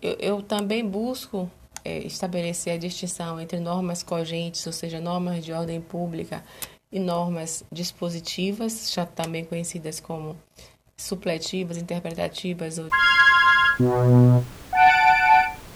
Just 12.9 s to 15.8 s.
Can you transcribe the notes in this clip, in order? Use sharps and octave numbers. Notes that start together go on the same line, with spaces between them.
C6 F6 G#6
B2
F#5 A5 D7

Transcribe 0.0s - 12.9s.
eu, eu, também busco é, estabelecer a distinção entre normas cogentes, ou seja, normas de ordem pública, e normas dispositivas, já também conhecidas como supletivas, interpretativas ou